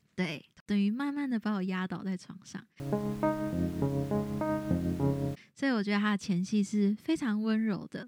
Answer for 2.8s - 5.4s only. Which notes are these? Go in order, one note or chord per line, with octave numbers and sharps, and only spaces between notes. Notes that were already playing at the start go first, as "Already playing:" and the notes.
Already playing: C#3 D#4
G#3
D#4
F2
C#3
G#3
D#4
F2
C#3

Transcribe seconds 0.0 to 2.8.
对，等于慢慢的把我压倒在床上。